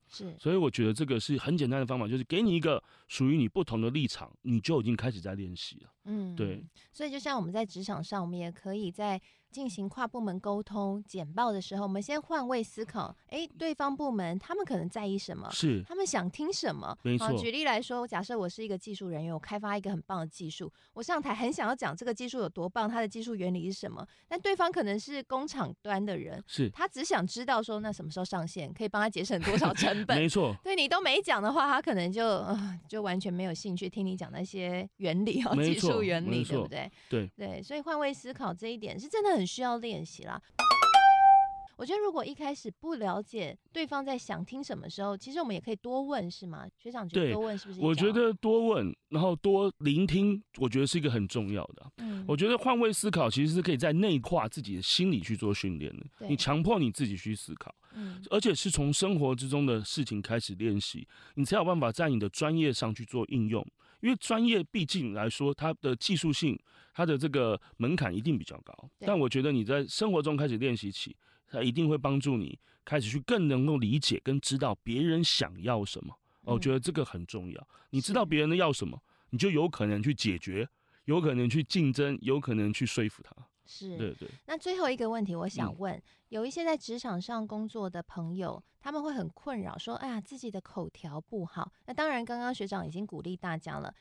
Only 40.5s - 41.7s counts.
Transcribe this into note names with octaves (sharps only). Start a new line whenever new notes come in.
D#6
C#6
E6
G5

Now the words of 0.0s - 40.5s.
是，所以我觉得这个是很简单的方法，就是给你一个属于你不同的立场，你就已经开始在练习了。嗯，对。所以就像我们在职场上，我们也可以在。进行跨部门沟通简报的时候，我们先换位思考，哎，对方部门他们可能在意什么？是他们想听什么？没错。举例来说，假设我是一个技术人员，我开发一个很棒的技术，我上台很想要讲这个技术有多棒，它的技术原理是什么？但对方可能是工厂端的人，是他只想知道说，那什么时候上线，可以帮他节省多少成本？没错。对你都没讲的话，他可能就、呃、就完全没有兴趣听你讲那些原理哦，技术原理，对不对？对对，所以换位思考这一点是真的很需要练习啦。